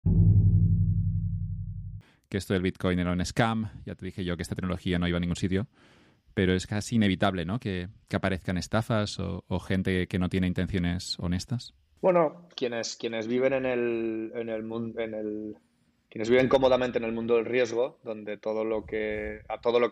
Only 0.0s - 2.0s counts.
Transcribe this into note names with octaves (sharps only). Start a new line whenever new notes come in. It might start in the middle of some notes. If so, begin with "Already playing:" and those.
F#1 G#2 E3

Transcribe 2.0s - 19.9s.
que esto del Bitcoin era un scam, ya te dije yo que esta tecnología no iba a ningún sitio pero es casi inevitable, ¿no? Que, aparezcan estafas o, gente que no tiene intenciones honestas. Bueno, quienes, quienes viven en el, en el en el, quienes viven cómodamente en el mundo del riesgo, donde todo lo que, a todo lo